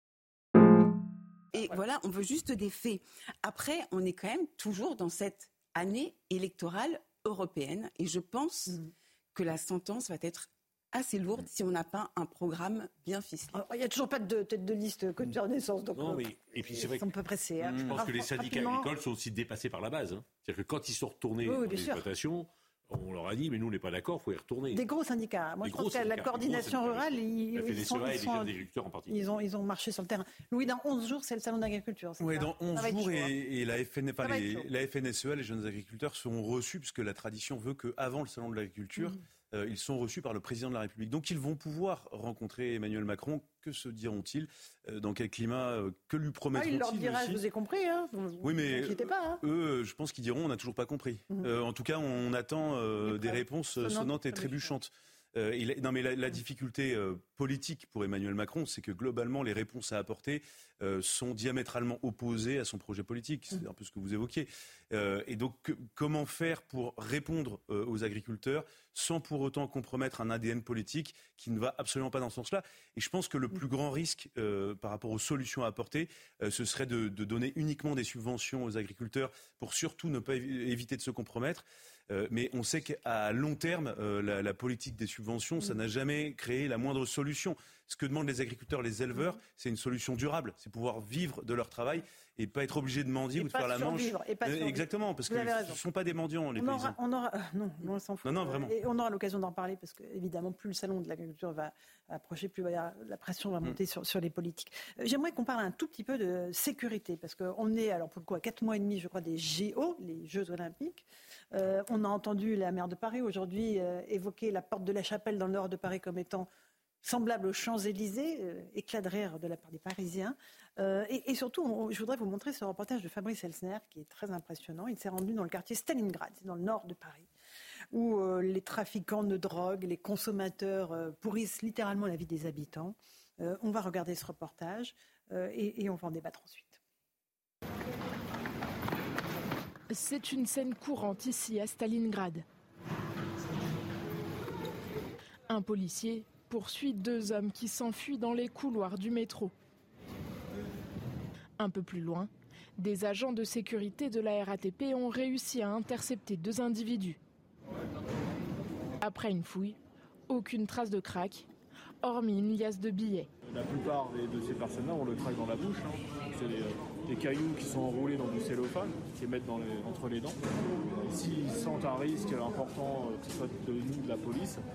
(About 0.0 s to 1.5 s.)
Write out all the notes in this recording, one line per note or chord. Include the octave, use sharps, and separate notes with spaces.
A2 F3 G#3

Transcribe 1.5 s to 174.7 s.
et voilà, on veut juste des faits. Après, on est quand même toujours dans cette année électorale européenne. Et je pense mm. que la sentence va être assez lourde si on n'a pas un programme bien ficelé. il n'y a toujours pas de tête de liste que de naissance, donc non, mais, et puis c'est vrai on peut presser. Hein. Je pense que les syndicats agricoles sont aussi dépassés par la base. Hein. C'est-à-dire que quand ils sont retournés dans l'exploitation, on leur a dit, mais nous, on n'est pas d'accord, il faut y retourner. Des gros syndicats. Moi, je pense que la coordination rurale, ils, ont, marché sur le terrain. Louis, dans 11 jours, c'est le salon d'agriculture. Oui, dans 11 jours, et, la, la FNSEA, les jeunes agriculteurs, seront reçus, puisque la tradition veut qu'avant le salon de l'agriculture, mhm. Euh, ils sont reçus par le président de la République. Donc ils vont pouvoir rencontrer Emmanuel Macron. Que se diront-ils euh, Dans quel climat euh, Que lui promettront-ils ah, Il leur dira, je vous ai compris. Hein. oui, mais pas, hein. eux, je pense qu'ils diront, on n'a toujours pas compris. Mhm. en tout cas, on attend des réponses sonnantes et trébuchantes. Euh, non, mais la, difficulté euh, politique pour Emmanuel Macron, c'est que globalement, les réponses à apporter euh, sont diamétralement opposées à son projet politique. C'est un peu ce que vous évoquiez. et donc, comment faire pour répondre aux agriculteurs sans pour autant compromettre un ADN politique qui ne va absolument pas dans ce sens-là? Et je pense que le plus grand risque par rapport aux solutions à apporter, ce serait de, de donner uniquement des subventions aux agriculteurs pour surtout ne pas éviter de se compromettre. Euh, mais on sait qu'à long terme, euh, la, politique des subventions, ça mm. n'a jamais créé la moindre solution. Ce que demandent les agriculteurs, les éleveurs, mm. c'est une solution durable. C'est pouvoir vivre de leur travail et pas être obligé de mendier ou de faire la manche. Euh, exactement, parce que ce ne sont pas des mendiants, les on paysans. Aura, on aura, non, on s'en fout. Non, non, vraiment. Et on aura l'occasion d'en parler parce que, évidemment, plus le salon de l'agriculture va approcher, plus la pression va mm. monter sur, sur les politiques. J'aimerais qu'on parle un tout petit peu de sécurité parce qu'on est, alors pour le coup, à 4 mois et demi, je crois, des JO, les Jeux Olympiques. Euh, on a entendu la maire de Paris aujourd'hui euh, évoquer la porte de la Chapelle dans le nord de Paris comme étant semblable aux Champs-Élysées, euh, éclat de rire de la part des Parisiens. Et, surtout, je voudrais vous montrer ce reportage de Fabrice Elsner qui est très impressionnant. Il s'est rendu dans le quartier Stalingrad, dans le nord de Paris, où les trafiquants de drogue, les consommateurs pourrissent littéralement la vie des habitants. on va regarder ce reportage et on va en débattre ensuite. C'est une scène courante ici à Stalingrad. Un policier poursuit deux hommes qui s'enfuient dans les couloirs du métro. Un peu plus loin, des agents de sécurité de la RATP ont réussi à intercepter deux individus. Après une fouille, aucune trace de crack, hormis une liasse de billets. La plupart de ces personnes-là ont le crack dans la bouche. Hein. C'est des, cailloux qui sont enroulés dans du cellophane, qui mettent dans entre les dents. S'ils sentent un risque important, euh, que ce soit de nous, de la police,